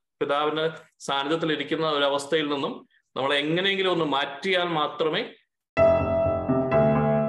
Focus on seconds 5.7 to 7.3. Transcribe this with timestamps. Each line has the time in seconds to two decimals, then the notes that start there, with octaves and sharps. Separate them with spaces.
5.77 F1 E5
6.00 F1
6.25 F1
6.48 C3
6.71 D2 E5
6.95 D2